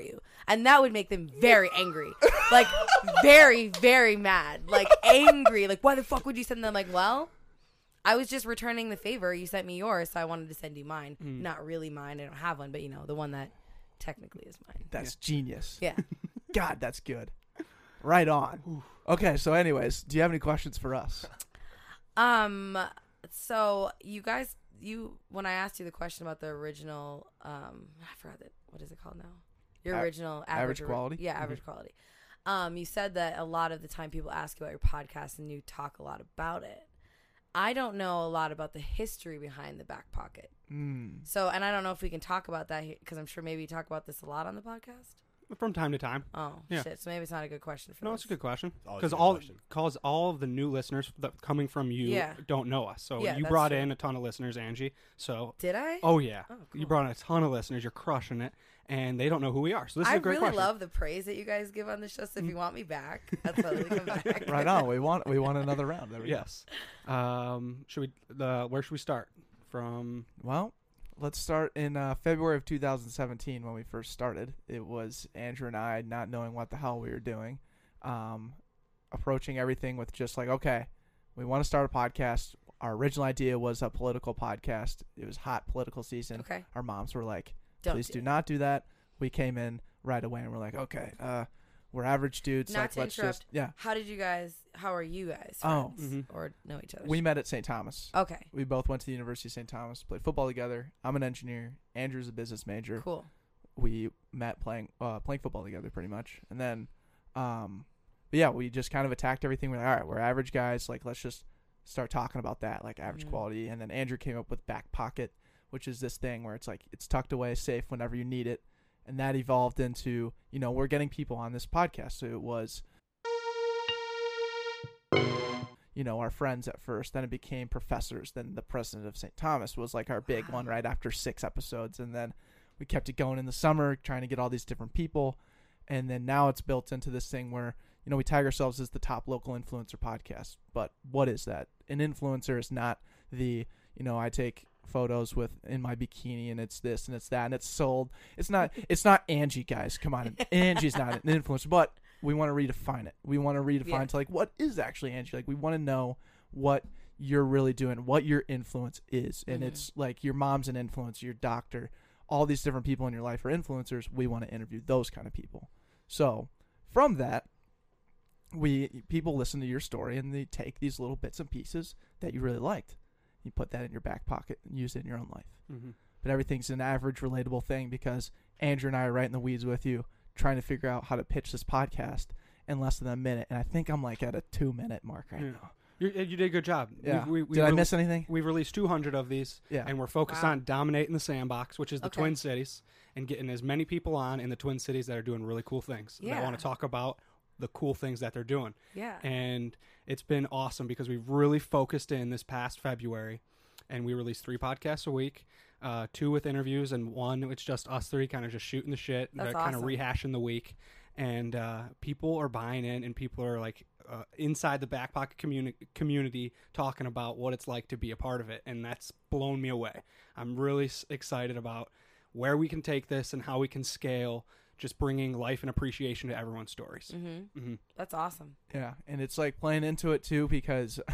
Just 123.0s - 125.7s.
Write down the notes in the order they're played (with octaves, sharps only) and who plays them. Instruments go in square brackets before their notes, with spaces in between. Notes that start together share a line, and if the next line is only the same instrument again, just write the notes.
[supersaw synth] A#4
[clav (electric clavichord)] A#5
[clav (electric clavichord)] G1 F#5 [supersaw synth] B2 C6